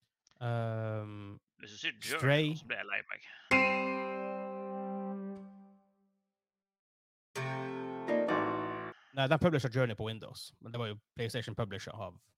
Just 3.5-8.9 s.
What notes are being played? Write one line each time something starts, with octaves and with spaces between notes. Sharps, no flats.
G3 C4 C7 D#7 E7
C3 F3 A3
A#3 D#4 F4 D5 D#5
A1 D#4 F#4 B4 D5 C6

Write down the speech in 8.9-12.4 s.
nei, de publisha Journey på Windows, men det var jo PlayStation publisha av